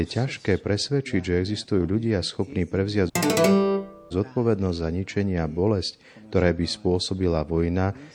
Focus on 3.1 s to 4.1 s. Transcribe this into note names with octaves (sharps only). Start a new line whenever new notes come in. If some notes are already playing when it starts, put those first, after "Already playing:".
F3
D3
A3
E3
G3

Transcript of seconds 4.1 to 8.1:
zodpovednosť za ničenie a bolesť, ktoré by spôsobila vojna,